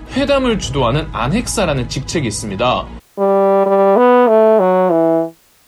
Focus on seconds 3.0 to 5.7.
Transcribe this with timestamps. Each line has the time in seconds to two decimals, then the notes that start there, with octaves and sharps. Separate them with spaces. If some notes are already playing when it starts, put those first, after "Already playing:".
3.18 G3
3.66 G3
3.96 B3
4.28 A3
4.59 F#3
4.90 E3